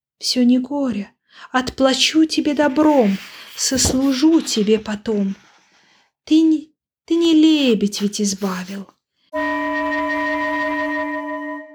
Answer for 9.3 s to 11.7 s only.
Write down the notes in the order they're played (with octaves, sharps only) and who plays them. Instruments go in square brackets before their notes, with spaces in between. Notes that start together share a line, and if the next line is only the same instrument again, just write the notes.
[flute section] D4 D#5 B5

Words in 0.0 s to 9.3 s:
все не горе. Отплачу тебе добром, сослужу тебе потом. Ты не, ты не лебедь ведь избавил,